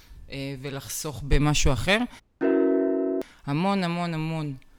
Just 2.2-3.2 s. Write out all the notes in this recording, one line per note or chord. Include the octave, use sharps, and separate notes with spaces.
C#4 E4 F#4 A#4 B4 E5